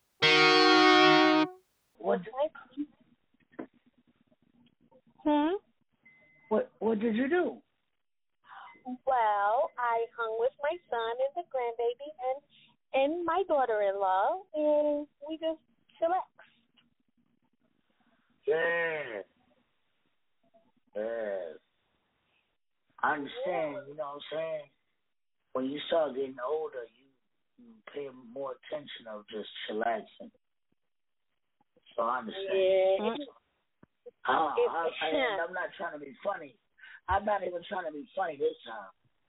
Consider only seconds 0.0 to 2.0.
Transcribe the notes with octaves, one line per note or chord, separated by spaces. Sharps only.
D#3 F#4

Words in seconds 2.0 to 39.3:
What with my Hmm? what what did you do? Well, I hung with my son and the grandbaby and and my daughter-in-law, and we just chillaxed. Yeah. Yeah. I understand, you know what I'm saying? When you start getting older, you, you pay more attention of just chillaxing. So I understand. Yeah. Ah, I, I, I'm not trying to be funny. I'm not even trying to be funny this time.